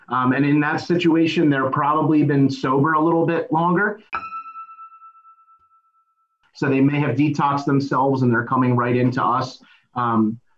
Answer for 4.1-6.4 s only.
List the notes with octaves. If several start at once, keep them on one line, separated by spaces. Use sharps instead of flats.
E6 D#7